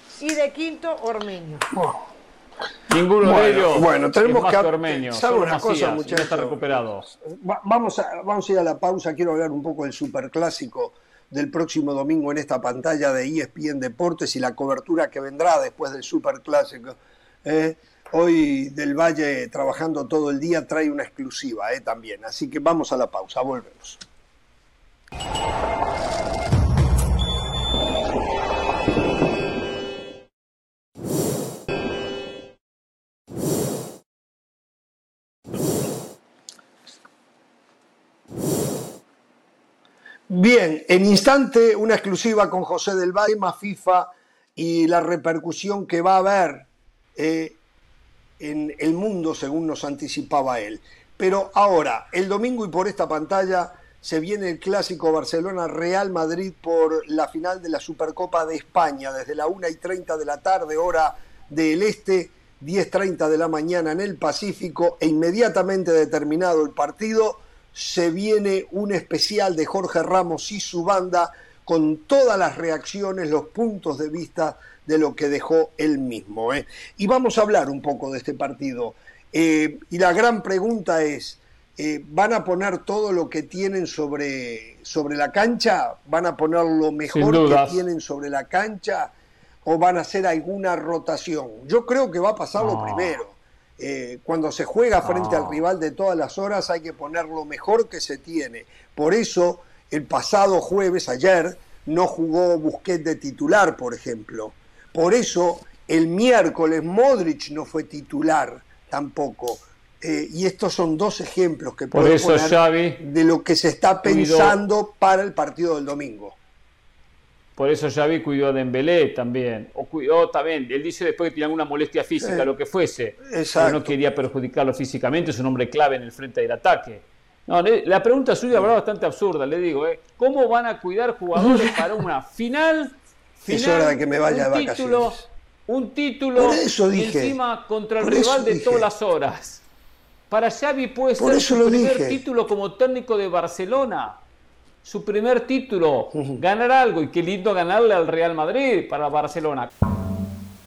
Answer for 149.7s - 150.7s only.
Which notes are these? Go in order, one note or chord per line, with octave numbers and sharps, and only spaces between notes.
F#2 G3 A3